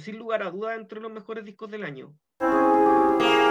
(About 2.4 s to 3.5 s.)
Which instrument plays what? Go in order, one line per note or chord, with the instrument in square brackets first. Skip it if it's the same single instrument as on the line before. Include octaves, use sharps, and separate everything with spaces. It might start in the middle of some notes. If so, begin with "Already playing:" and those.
Already playing: [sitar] C4 [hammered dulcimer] C#4 E4
[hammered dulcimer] G#4
G#4
G4
G4
G#4
[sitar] A#3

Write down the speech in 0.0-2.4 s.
sin lugar a duda, entre los mejores discos del año.